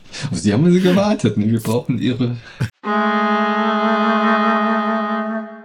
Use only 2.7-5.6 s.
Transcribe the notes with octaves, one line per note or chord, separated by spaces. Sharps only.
G#3 A3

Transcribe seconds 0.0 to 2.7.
Auf Sie haben sie gewartet. Ne? Wir brauchen Ihre,